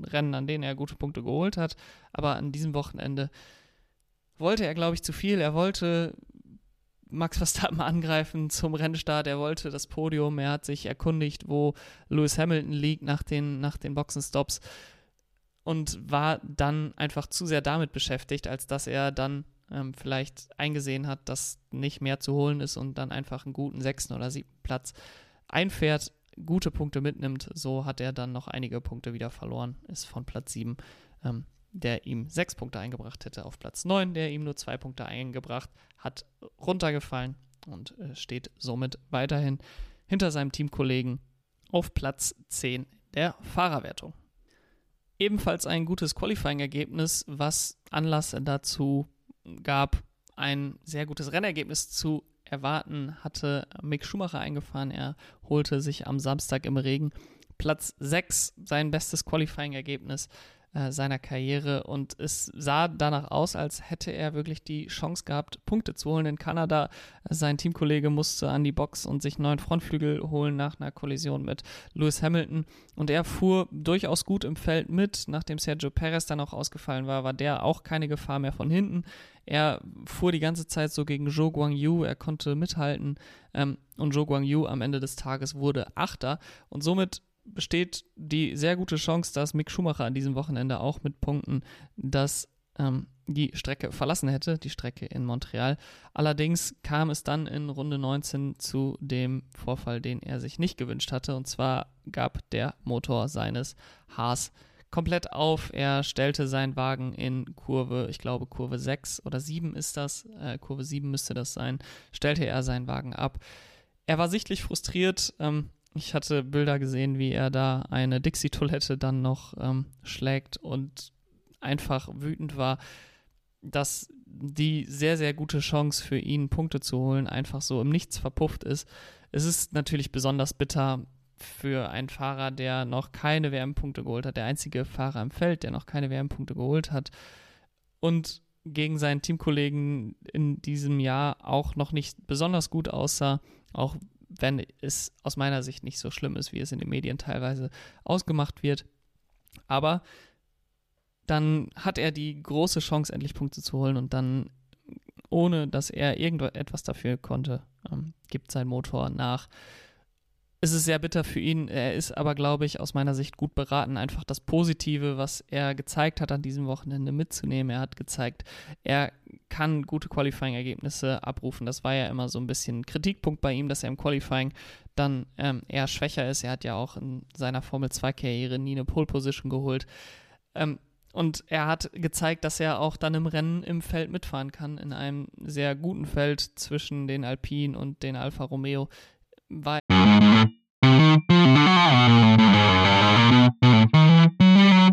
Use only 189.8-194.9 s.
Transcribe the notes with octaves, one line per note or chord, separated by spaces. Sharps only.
F#2
G#2
G#2
A2
C3
D#3
F3
C3
D3
F#3
F3
B2
A#2
A2
A2
G2
G#2
F#2
G2
G#2
A#2
B2
B2
A2
D#3
E3
F#3
G3
F#3